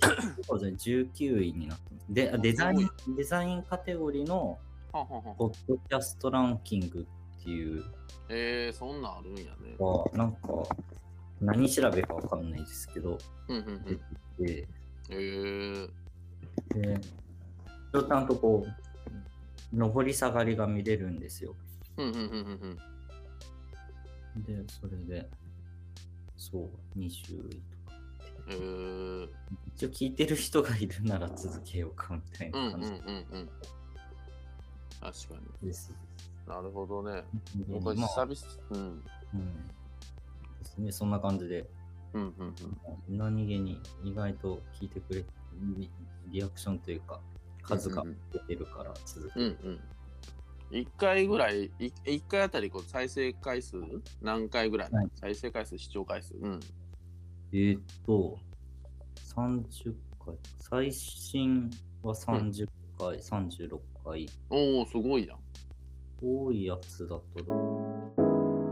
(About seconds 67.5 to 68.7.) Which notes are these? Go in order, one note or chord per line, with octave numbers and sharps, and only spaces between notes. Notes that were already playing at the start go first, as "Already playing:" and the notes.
Already playing: A2 G#3 C#4 E4
F#2 D#3 G#3 B3 E4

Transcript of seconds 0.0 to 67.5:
そうですね、19位になってます。で、あデザイン、デザインカテゴリーのポッドキャストランキングっていう。えー、そんなんあるんやね。なんか、何調べかわかんないですけど、うんうんうん。で、えー、で、ちゃんとこう、上り下がりが見れるんですよ。うんうんうんうんうん。で、それで、そう、20位とか。えー、一応聞いてる人がいるなら続けようかみたいうんうんうんな感うん。確かに。じです。なるほどね。で僕はまあ。久々うん。うん。ですね、そんな感じで、うんうんうん。何気に意外と聞いてくれリリアクションというか、数が出てるから続けうんうん。1回ぐらいい 1回あたりこう再生回数 何回ぐらい、はい。再生回数視聴回数？うん。えーっと、30回。最新 は30回、36回。おお、すごいやん。多いやつだと